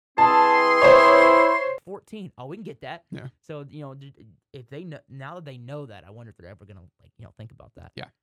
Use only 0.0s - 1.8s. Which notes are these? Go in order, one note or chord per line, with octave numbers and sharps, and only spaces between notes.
E3 C4 G#4 A5 C6
E4 C5 C#5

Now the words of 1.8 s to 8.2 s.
Fourteen. Oh, we can get that. Yeah. So you know, if they know now that they know that, I wonder if they're ever gonna like you know think about that. Yeah.